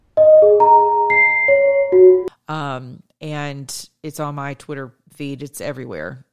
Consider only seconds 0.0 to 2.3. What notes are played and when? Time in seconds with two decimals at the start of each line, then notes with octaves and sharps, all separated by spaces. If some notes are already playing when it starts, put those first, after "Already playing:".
0.17 D#5
0.42 G#4
0.60 A#5
1.10 C7
1.48 C#5
1.92 F#4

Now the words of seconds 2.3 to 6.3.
Um, and it's on my Twitter feed, it's everywhere.